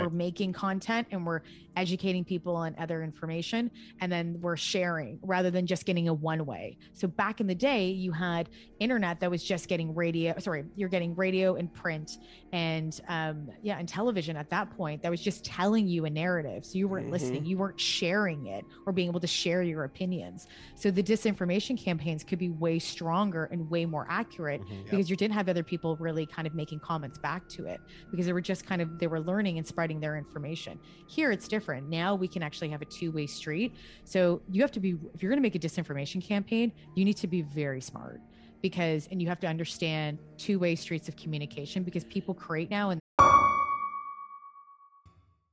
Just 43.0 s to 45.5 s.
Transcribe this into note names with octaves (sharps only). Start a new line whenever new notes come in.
C#6 D6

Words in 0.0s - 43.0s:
we're making content and we're educating people on other information and then we're sharing rather than just getting a one way. So back in the day you had internet that was just getting radio sorry, you're getting radio and print and um yeah, and television at that point that was just telling you a narrative. So you weren't Mhm. listening, you weren't sharing it or being able to share your opinions. So the disinformation campaigns could be way stronger and way more accurate Mhm. because you didn't have other people really kind of making comments back to it because they were just kind of they were learning and spreading their information. Here it's different. Now we can actually have a two-way street. So you have to be if you're going to make a disinformation campaign, you need to be very smart because and you have to understand two-way streets of communication because people create now and